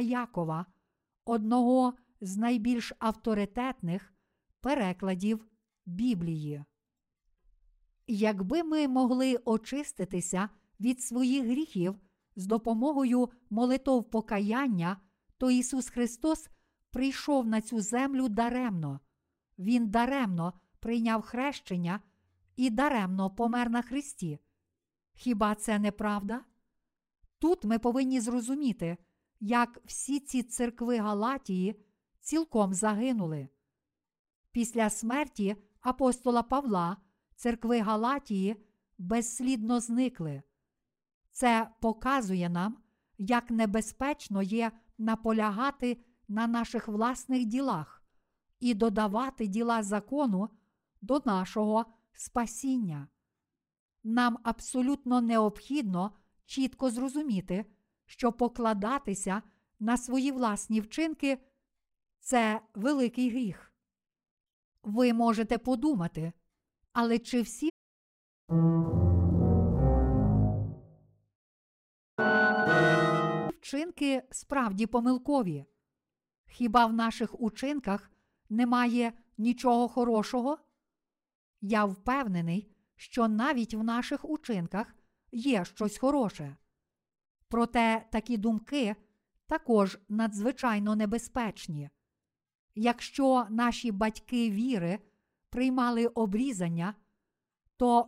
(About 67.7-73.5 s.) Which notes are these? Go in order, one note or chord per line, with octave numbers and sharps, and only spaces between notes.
E3
F2 A2
F1 A#2
B1 C3
G#1
F#3 G#3 A3 C4 F#4 F#6
D#3 E3 F4 D#5 E5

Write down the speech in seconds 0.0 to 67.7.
Якова, одного з найбільш авторитетних перекладів Біблії. Якби ми могли очиститися від своїх гріхів з допомогою молитов покаяння, то Ісус Христос прийшов на цю землю даремно. Він даремно прийняв хрещення і даремно помер на Христі. Хіба це не правда? Тут ми повинні зрозуміти, як всі ці церкви Галатії цілком загинули. Після смерті апостола Павла церкви Галатії безслідно зникли. Це показує нам, як небезпечно є наполягати на наших власних ділах і додавати діла закону до нашого спасіння. Нам абсолютно необхідно чітко зрозуміти, що покладатися на свої власні вчинки це великий гріх. Ви можете подумати, але чи всі